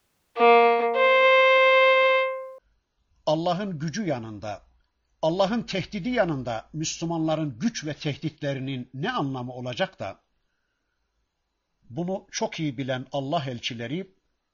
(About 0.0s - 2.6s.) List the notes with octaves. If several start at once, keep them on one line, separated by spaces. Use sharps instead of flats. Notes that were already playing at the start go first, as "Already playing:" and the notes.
A#3
C5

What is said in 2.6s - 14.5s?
Allah'ın gücü yanında, Allah'ın tehdidi yanında Müslümanların güç ve tehditlerinin ne anlamı olacak da bunu çok iyi bilen Allah elçileri